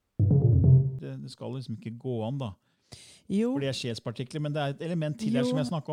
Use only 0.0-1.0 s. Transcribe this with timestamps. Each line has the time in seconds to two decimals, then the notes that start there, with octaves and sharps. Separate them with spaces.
0.20 G2
0.31 C#3
0.42 A#2
0.53 F2
0.64 C3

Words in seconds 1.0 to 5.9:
Det, det skal liksom ikke gå an, da. Jo, For det er sjelspartikler, men det er et element til her som jeg snakka